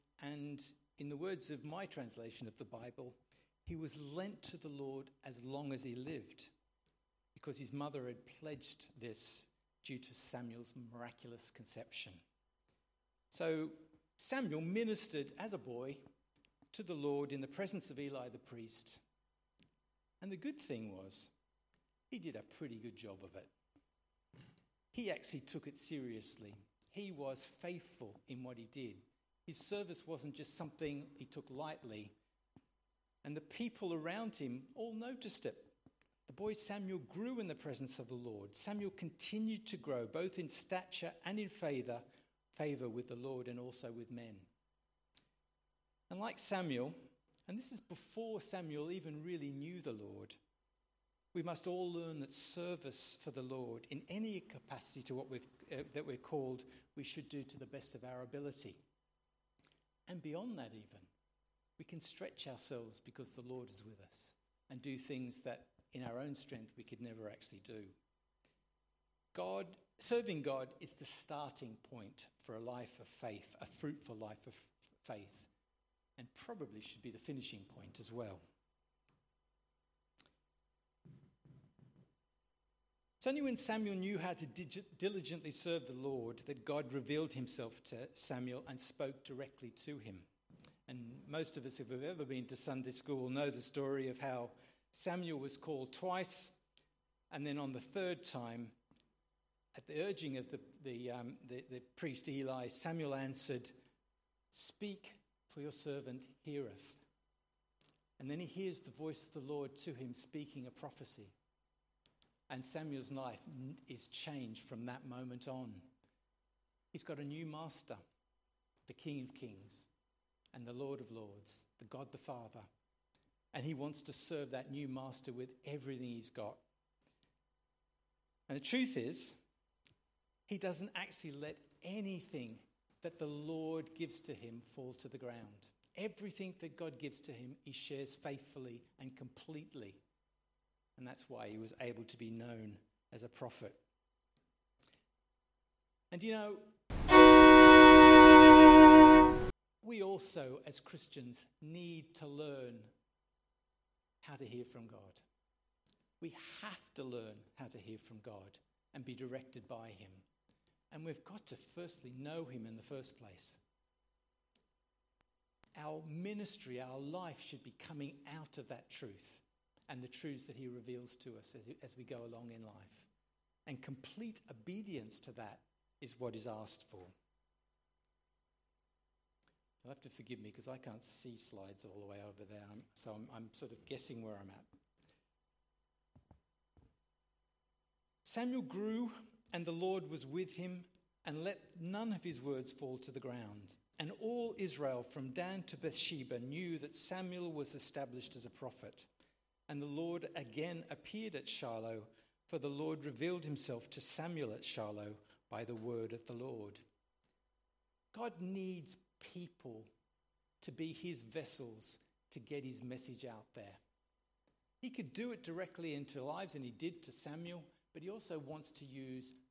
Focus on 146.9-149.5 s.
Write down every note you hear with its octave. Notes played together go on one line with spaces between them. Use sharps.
D#4 F#4 B4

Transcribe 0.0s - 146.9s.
and in the words of my translation of the Bible, he was lent to the Lord as long as he lived, because his mother had pledged this due to Samuel's miraculous conception. So Samuel ministered as a boy to the Lord in the presence of Eli the priest. And the good thing was, he did a pretty good job of it he actually took it seriously. He was faithful in what he did. His service wasn't just something he took lightly. And the people around him all noticed it. The boy Samuel grew in the presence of the Lord. Samuel continued to grow, both in stature and in favor, favor with the Lord and also with men. And like Samuel, and this is before Samuel even really knew the Lord, we must all learn that service for the Lord, in any capacity to what we've, uh, that we're called, we should do to the best of our ability. And beyond that, even, we can stretch ourselves because the Lord is with us and do things that in our own strength we could never actually do. God, serving God is the starting point for a life of faith, a fruitful life of faith, and probably should be the finishing point as well. It's only when Samuel knew how to diligently serve the Lord that God revealed himself to Samuel and spoke directly to him. And most of us, if we've ever been to Sunday school, know the story of how Samuel was called twice, and then on the third time, at the urging of the, the, um, the, the priest Eli, Samuel answered, Speak, for your servant heareth. And then he hears the voice of the Lord to him speaking a prophecy. And Samuel's life is changed from that moment on. He's got a new master, the King of Kings and the Lord of Lords, the God the Father. And he wants to serve that new master with everything he's got. And the truth is, he doesn't actually let anything that the Lord gives to him fall to the ground. Everything that God gives to him, he shares faithfully and completely. And that's why he was able to be known as a prophet. And you know,